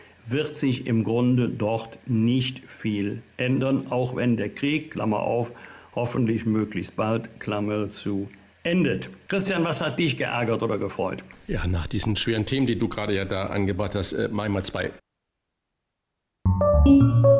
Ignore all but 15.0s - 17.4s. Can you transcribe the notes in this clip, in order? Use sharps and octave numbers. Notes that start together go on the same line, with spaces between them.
F#2
D5
D2
C#4
A#2
C#5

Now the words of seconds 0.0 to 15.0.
wird sich im Grunde dort nicht viel ändern, auch wenn der Krieg, Klammer auf, hoffentlich möglichst bald, Klammer zu, endet. Christian, was hat dich geärgert oder gefreut? Ja, nach diesen schweren Themen, die du gerade ja da angebracht hast, äh, mal zwei